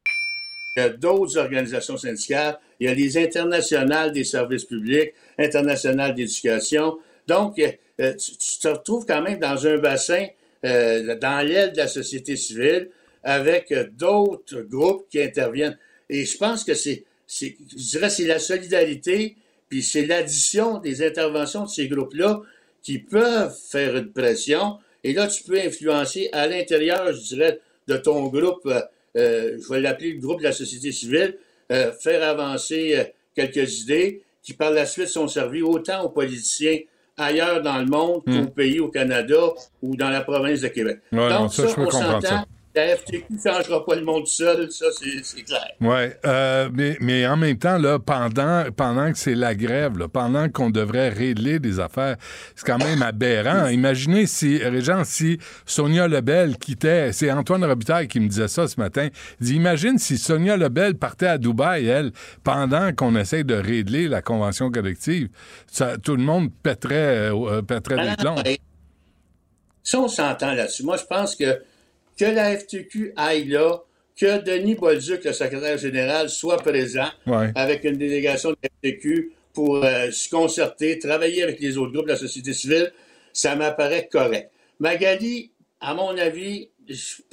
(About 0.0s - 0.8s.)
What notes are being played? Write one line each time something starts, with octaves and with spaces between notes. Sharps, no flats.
D7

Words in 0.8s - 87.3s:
y a d'autres organisations syndicales, il y a les internationales des services publics, internationales d'éducation. Donc, euh, tu, tu te retrouves quand même dans un bassin, euh, dans l'aile de la société civile, avec d'autres groupes qui interviennent. Et je pense que c'est, c'est je dirais, c'est la solidarité, puis c'est l'addition des interventions de ces groupes-là qui peuvent faire une pression. Et là, tu peux influencer à l'intérieur, je dirais, de ton groupe, euh, je vais l'appeler le groupe de la société civile, euh, faire avancer euh, quelques idées qui, par la suite, sont servies autant aux politiciens ailleurs dans le monde qu'au pays, au Canada ou dans la province de Québec. Ouais, Donc, non, ça, je peux on s'entend, ça. La FTQ ne changera pas le monde seul, ça, c'est clair. Ouais, euh, mais, mais en même temps, là, pendant, pendant que c'est la grève, là, pendant qu'on devrait régler des affaires, c'est quand même aberrant. Imaginez si, Régent, si Sonia Lebel quittait, c'est Antoine Robitaille qui me disait ça ce matin, il dit, imagine si Sonia Lebel partait à Dubaï, elle, pendant qu'on essaie de régler la convention collective, ça, tout le monde pèterait, euh, pèterait des plombs. Et Si on s'entend là-dessus, moi, je pense que que la FTQ aille là, que Denis Bolduc, le secrétaire général, soit présent Ouais. avec une délégation de la FTQ pour euh, se concerter, travailler avec les autres groupes de la société civile, ça m'apparaît correct. Magali, à mon avis,